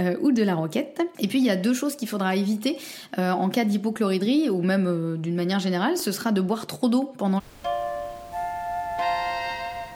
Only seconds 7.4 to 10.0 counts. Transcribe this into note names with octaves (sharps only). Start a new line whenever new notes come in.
F4 D5
F5 A5
F4 C5 A#5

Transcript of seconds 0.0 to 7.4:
ou de la roquette. Et puis il y a deux choses qu'il faudra éviter en cas d'hypochloridrie ou même d'une manière générale, ce sera de boire trop d'eau pendant